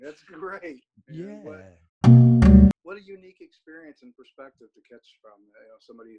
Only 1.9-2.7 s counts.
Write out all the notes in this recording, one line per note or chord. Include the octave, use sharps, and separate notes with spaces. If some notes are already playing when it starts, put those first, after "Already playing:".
B2 A#3
D2 F#3 G3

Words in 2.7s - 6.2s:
what, a unique experience and perspective to catch from you know somebody